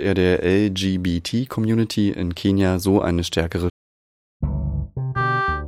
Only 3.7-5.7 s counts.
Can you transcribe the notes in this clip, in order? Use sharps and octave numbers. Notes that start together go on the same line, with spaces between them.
G1 C#2 E3
C3
B2 D3 G4
D2